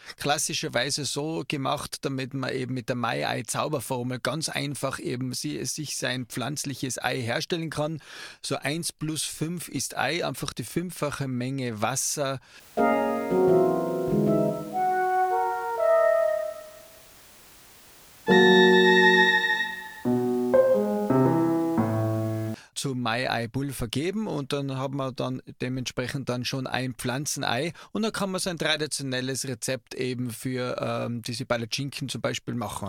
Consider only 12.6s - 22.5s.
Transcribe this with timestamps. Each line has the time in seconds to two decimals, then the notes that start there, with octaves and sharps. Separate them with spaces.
12.77 A#3 C#4 G#4 A#4 D#5 F5
13.30 F#3 C4 F#4 A#4
13.48 E3 F4 E5
14.08 D3 E3 G#3
14.26 D#4 E5
14.73 F#4 F#5
15.32 A#4
15.78 D#5 E5
18.28 F#3 A#3 A5 A#6
20.05 B2
20.54 C5
20.74 G#3
21.10 C3
21.25 E3
21.78 A2